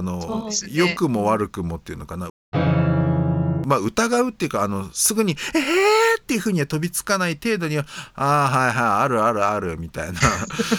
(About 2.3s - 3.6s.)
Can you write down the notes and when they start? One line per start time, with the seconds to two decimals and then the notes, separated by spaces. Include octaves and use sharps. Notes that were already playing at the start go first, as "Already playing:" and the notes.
2.53 F2 C#3 E3 D#4